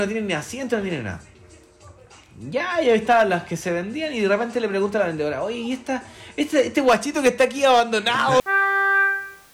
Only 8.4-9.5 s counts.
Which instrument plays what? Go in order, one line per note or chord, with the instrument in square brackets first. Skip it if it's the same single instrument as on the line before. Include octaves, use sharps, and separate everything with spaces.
[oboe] G4